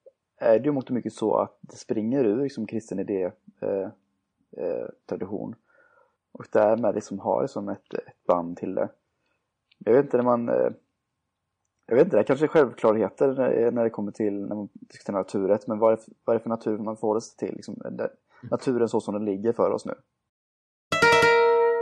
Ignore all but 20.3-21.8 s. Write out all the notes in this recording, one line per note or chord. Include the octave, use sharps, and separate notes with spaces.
E5
A#4
E5
A#4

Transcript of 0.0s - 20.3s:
är det ju mångt och mycket så att det springer ur liksom kristen idé eh, eh, tradition. Och därmed liksom har det som ett, ett band till det. Jag vet inte när man... Eh, jag vet inte, det är kanske är självklarheter när, det kommer till när man diskuterar naturrätt. Men vad är, vad är det för natur man förhåller sig till? Liksom, det, naturen så som den ligger för oss nu.